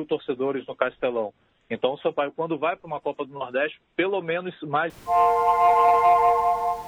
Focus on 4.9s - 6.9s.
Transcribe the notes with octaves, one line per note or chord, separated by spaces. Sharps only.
A#4 F5 A5 C6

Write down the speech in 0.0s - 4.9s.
torcedores no Castelão. Então, o Sampaio, quando vai para uma Copa do Nordeste, pelo menos mais